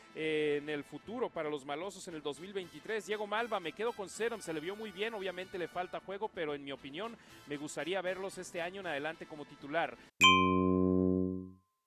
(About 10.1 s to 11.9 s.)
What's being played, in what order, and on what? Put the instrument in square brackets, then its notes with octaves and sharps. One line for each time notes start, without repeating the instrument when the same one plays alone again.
[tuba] F#2 [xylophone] C6 D7 D#7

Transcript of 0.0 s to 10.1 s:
en el futuro para los malosos en el 2023. Diego Malva, me quedo con Serum, se le vio muy bien, obviamente le falta juego, pero en mi opinión me gustaría verlos este año en adelante como titular.